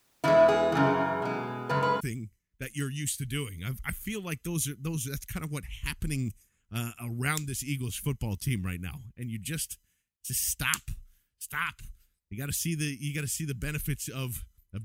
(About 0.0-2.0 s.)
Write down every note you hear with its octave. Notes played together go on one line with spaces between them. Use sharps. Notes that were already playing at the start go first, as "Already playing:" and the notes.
E2 E3 G#3 E4
G#4
F#2 C#3 E3
B2 G#3
F#2 C#3 G#3 B4
B4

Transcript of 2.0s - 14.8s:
thing that you're used to doing. I, I feel like those are those. That's kind of what happening uh, around this Eagles football team right now, and you just just stop, stop. You got to see the you got to see the benefits of of